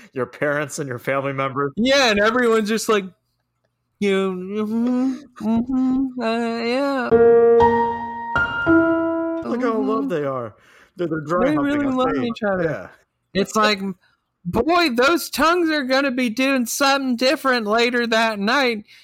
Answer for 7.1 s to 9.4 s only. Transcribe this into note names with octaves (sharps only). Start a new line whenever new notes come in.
A#3
A#5
F6
E4